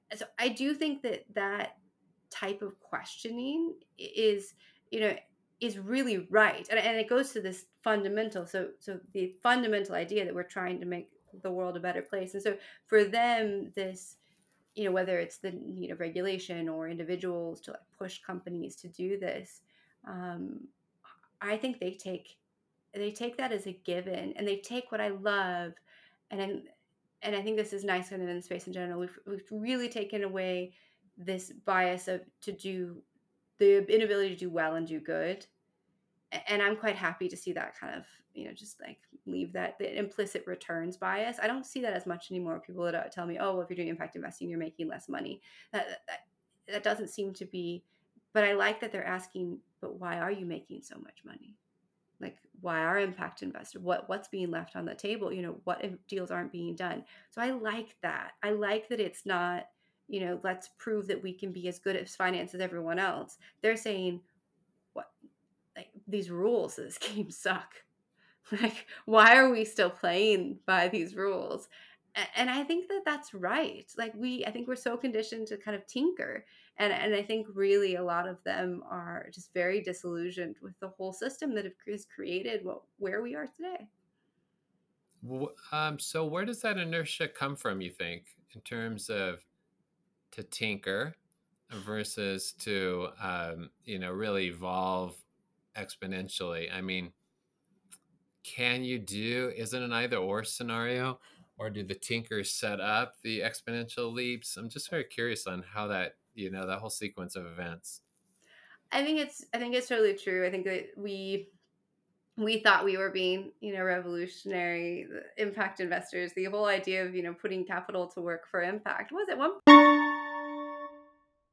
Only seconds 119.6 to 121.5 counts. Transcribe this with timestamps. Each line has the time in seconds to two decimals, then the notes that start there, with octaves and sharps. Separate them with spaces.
119.67 D4 A#5 C#6 A6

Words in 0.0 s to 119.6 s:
so I do think that that type of questioning is, you know, is really right. And, and it goes to this fundamental. So so the fundamental idea that we're trying to make the world a better place. And so for them, this you know whether it's the need of regulation or individuals to like push companies to do this um, i think they take they take that as a given and they take what i love and and i think this is nice kind of in the space in general we've, we've really taken away this bias of to do the inability to do well and do good and I'm quite happy to see that kind of, you know, just like leave that the implicit returns bias. I don't see that as much anymore. People that uh, tell me, "Oh, well, if you're doing impact investing, you're making less money." That, that that doesn't seem to be. But I like that they're asking, "But why are you making so much money? Like, why are impact investor? What what's being left on the table? You know, what deals aren't being done?" So I like that. I like that it's not, you know, let's prove that we can be as good at finance as everyone else. They're saying, "What like these rules of this game suck. like why are we still playing by these rules? And I think that that's right. Like we, I think we're so conditioned to kind of tinker, and and I think really a lot of them are just very disillusioned with the whole system that has created what where we are today. Um, so where does that inertia come from? You think in terms of to tinker versus to um, you know really evolve exponentially. I mean, can you do, is it an either or scenario? Or do the tinkers set up the exponential leaps? I'm just very curious on how that, you know, that whole sequence of events. I think it's I think it's totally true. I think that we we thought we were being, you know, revolutionary impact investors. The whole idea of, you know, putting capital to work for impact was at one